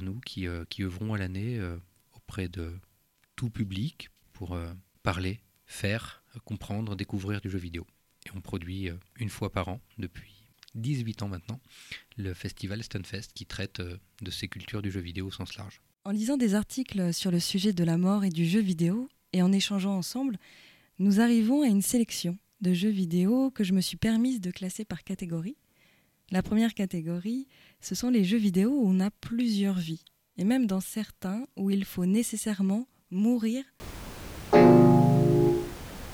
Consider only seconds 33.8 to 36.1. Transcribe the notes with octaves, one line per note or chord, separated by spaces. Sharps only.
B2 D3 F3 D4 F4 G#4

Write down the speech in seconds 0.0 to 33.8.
nous qui, qui œuvront à l'année auprès de tout public pour parler, faire, comprendre, découvrir du jeu vidéo. Et on produit euh, une fois par an depuis 18 ans maintenant le festival Stunfest qui traite euh, de ces cultures du jeu vidéo au sens large. En lisant des articles sur le sujet de la mort et du jeu vidéo et en échangeant ensemble, nous arrivons à une sélection de jeux vidéo que je me suis permise de classer par catégorie. La première catégorie, ce sont les jeux vidéo où on a plusieurs vies, et même dans certains où il faut nécessairement mourir